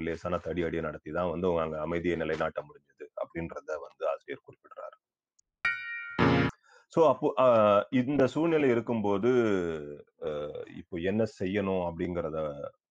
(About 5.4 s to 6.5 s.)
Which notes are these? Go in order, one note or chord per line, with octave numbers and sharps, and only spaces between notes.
F6 F#6 A#6 C#7 D7
F2 A#2 C#3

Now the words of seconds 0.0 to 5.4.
லேசான தடி அடியை நடத்தி தான் வந்து அங்க அமைதியை நிலைநாட்ட முடிஞ்சது அப்படின்றத வந்து ஆசிரியர் குறிப்பிடுறாரு.